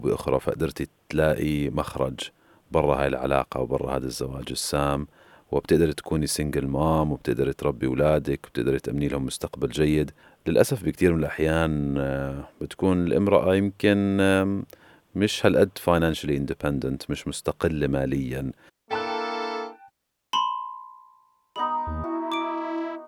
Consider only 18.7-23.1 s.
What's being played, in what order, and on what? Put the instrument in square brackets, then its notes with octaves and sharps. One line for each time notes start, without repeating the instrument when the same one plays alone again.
[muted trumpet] A#3 [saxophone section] D4 E4 A4 [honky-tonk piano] G5 A5 F#6
[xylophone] A5 B5 C6
[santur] G#3 B3 D#4 [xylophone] B5
[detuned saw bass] D#2
[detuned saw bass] E4 [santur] F#4
[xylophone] D6 D7